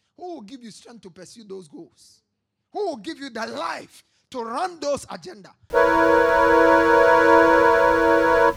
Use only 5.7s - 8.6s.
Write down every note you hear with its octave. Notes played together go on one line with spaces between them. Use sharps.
E4 A#4 B4 C#5